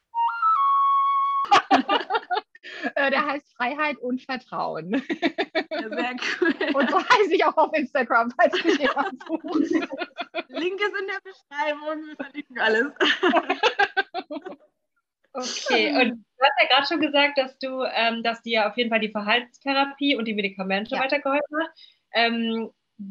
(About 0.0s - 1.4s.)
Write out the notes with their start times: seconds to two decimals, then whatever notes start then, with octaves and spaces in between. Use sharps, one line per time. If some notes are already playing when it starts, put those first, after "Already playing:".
0.14 A#5
0.28 F6
0.42 E6
0.56 C#6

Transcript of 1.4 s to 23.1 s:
Äh, der heißt Freiheit und Vertrauen. Ja, sehr cool. Und so heiße ich auch auf Instagram, falls mich jemand sucht. Link ist in der Beschreibung, wir verlinken alles. Okay, und du hast ja gerade schon gesagt, dass du, ähm, dass dir auf jeden Fall die Verhaltenstherapie und die Medikamente ja. weitergeholfen hat. Ähm,